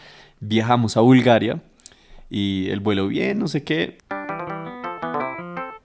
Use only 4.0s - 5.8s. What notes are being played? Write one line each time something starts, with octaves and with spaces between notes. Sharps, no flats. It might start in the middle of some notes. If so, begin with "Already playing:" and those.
G3 D4
E3 G3
F3
E3 G3
B3
F3 A4
E3 B3
D3
C3 E4
F3
C4 A4